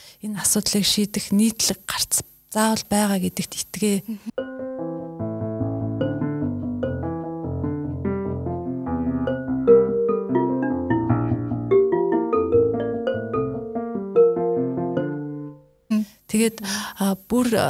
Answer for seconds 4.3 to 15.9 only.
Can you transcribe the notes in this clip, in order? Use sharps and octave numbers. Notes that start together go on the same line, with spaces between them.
C4 C5
C4
E3
E3
A2
A2
A1
A2
D3 C5
D3
G1
G1
F1 C5
E3
E3
F1
D3
F1
G3
F1
F3
C3
E2
C3
C3 C5
C2
G3 A#4
G3
G3 A4
C3
F4
C4
D4
F2
A#1 E4
A#1
A#1
A#1
A#3 G4
F3 F4
A#3 E4
F2 A4
A1 A#4
A#3
D5
A#3
C5
A2
C2 A4
A#3
A#3
G3
F3 A#4
F3
C3
F3
D3 C5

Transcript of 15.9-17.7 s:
Тэгээд бүр